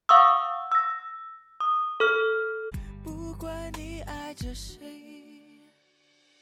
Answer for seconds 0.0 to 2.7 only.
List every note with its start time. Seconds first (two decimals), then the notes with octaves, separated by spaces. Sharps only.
0.09 F5 F#5 C#6 D#6 E6
0.72 E6 A#6
1.60 D#6
2.00 A4 F6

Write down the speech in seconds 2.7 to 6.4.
不管你爱着谁。